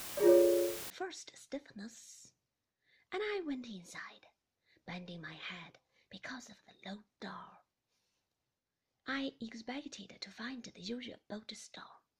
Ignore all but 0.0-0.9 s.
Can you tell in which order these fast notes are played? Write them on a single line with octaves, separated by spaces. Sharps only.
D5 G#4 F4 C#5 A4